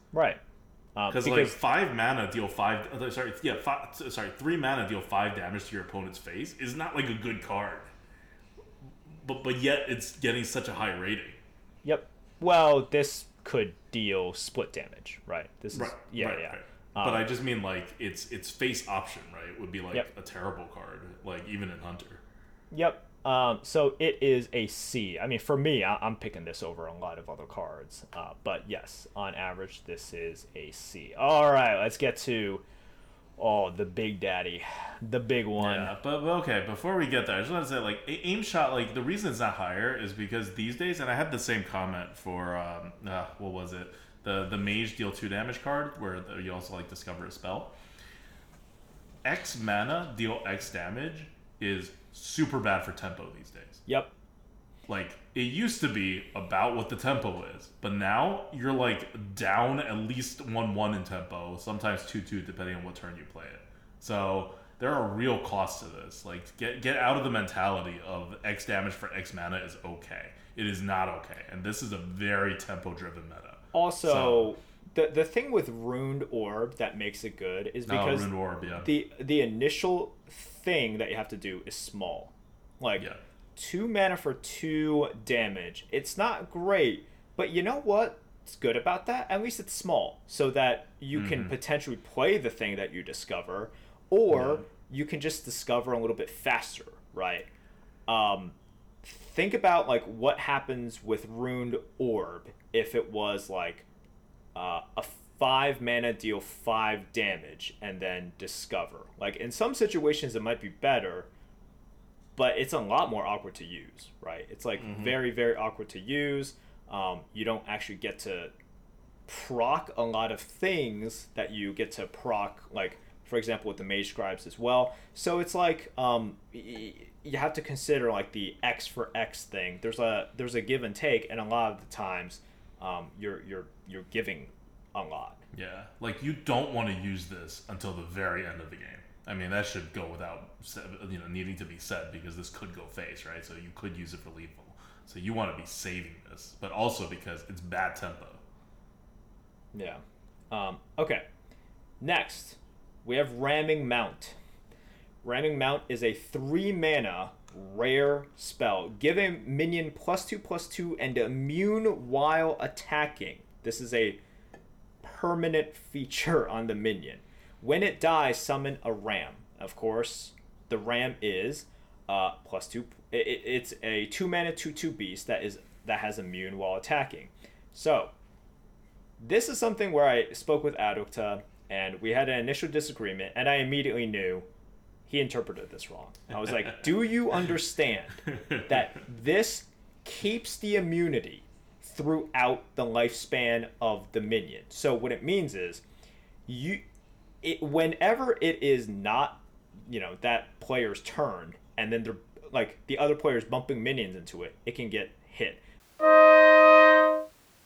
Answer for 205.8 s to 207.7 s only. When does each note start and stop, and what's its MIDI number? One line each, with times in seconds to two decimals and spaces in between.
206.02 207.22 63
206.02 207.22 72
206.02 207.22 75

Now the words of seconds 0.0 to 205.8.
Right. Um, Because like five mana deal five, uh, sorry, yeah, five, sorry, three mana deal five damage to your opponent's face is not like a good card. But but yet it's getting such a high rating. Yep. Well, this could deal split damage, right? This is Right. yeah, right, yeah. right. Um, but I just mean like its its face option, right? Would be like Yep. a terrible card, like even in Hunter. Yep. Um, so it is a C. I mean, for me, I- I'm picking this over a lot of other cards. Uh, but yes, on average, this is a C. All right, let's get to Oh, the big daddy, the big one. Yeah, but, but okay. Before we get there, I just want to say, like, aim shot. Like, the reason it's not higher is because these days, and I had the same comment for um, uh, what was it? The the mage deal two damage card, where the, you also like discover a spell. X mana deal X damage is super bad for tempo these days. Yep. Like it used to be about what the tempo is, but now you're like down at least one one in tempo, sometimes two two depending on what turn you play it. So there are real costs to this. Like get get out of the mentality of X damage for X mana is okay. It is not okay, and this is a very tempo driven meta. Also, So- the the thing with runed orb that makes it good is because Rune Orb, yeah. the the initial thing that you have to do is small. Like Yeah. two mana for two damage. It's not great, but you know what? It's good about that. At least it's small, so that you can Mm-hmm. potentially play the thing that you discover, or Yeah. you can just discover a little bit faster, right? Um, think about like what happens with runed orb if it was like uh, a five mana deal five damage and then discover. Like in some situations, it might be better, but it's a lot more awkward to use, right? It's like very, very awkward to use. Um, you don't actually get to proc a lot of things that you get to proc, like for example with the mage scribes as well. So it's like um, you have to consider like the X for X thing. There's a there's a give and take, and a lot of the times um, you're you're you're giving a lot. Yeah, like you don't want to use this until the very end of the game. I mean, that should go without you know needing to be said because this could go face, right? So you could use it for lethal. So you want to be saving this, but also because it's bad tempo. Yeah. Um, okay. Next, we have Ramming Mount. Ramming Mount is a three mana rare spell. Give a minion plus two plus two and immune while attacking. This is a permanent feature on the minion. When it dies, summon a ram. Of course, the ram is uh, plus two. It, it- it's a two mana two two beast that is that has immune while attacking. So this is something where I spoke with ADWCTA and we had an initial disagreement, and I immediately knew he interpreted this wrong. I was like, "Do you understand that this keeps the immunity throughout the lifespan of the minion?" So what it means is, you, it whenever it is not, you know, that player's turn, and then they're like the other player's bumping minions into it, it can get hit.